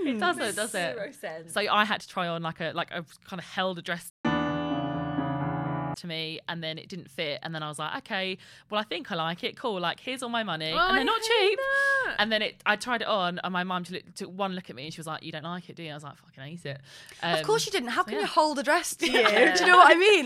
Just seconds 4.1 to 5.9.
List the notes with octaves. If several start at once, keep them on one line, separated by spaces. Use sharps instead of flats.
E2 B3 D4
E2
C#3
E2
C#3
E2
E3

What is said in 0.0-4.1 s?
It doesn't, does it? Zero sense. So I had to try on like a like I kind of held a dress